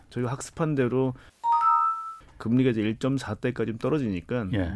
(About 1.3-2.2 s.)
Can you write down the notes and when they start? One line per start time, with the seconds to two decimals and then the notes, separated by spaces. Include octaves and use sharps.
1.44 A#5
1.52 D#6
1.61 E6